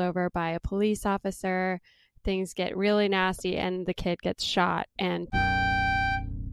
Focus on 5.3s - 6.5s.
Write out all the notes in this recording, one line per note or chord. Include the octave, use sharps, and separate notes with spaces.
D1 B1 F#2 G5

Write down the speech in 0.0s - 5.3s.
over by a police officer things get really nasty and the kid gets shot and